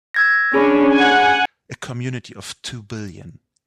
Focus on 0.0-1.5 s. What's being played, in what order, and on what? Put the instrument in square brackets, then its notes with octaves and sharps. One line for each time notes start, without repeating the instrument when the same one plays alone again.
[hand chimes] E6 G#6 A#6
[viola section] C#4 D4 [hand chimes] G#4 B5
[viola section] F#5 G#5